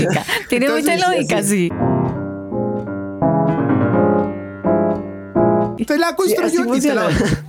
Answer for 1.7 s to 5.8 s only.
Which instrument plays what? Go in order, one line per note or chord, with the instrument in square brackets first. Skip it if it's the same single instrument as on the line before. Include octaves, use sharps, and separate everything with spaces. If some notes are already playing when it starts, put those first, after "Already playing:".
Already playing: [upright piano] F2 G#2
[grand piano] C3 E3 G3 A#3 F4
[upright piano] G2
[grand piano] A#2 G#3 C4
[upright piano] G2
[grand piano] C#3 E3 G#3 E4
[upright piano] E3
A#2 C#3
G#2 C3
G2 A#2
[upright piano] G2 [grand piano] F3 G#3 C#4
[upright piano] G2 [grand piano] F3 G#3 E4
[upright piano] G2 [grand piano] A#2 F3 G#3 E4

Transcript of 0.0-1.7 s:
lógica. Tiene mucha Entonces, lógica, sí.